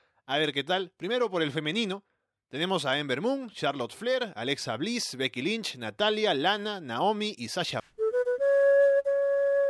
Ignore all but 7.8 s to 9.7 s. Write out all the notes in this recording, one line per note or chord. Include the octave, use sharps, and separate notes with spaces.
A4
B4
B4
C#5
C#5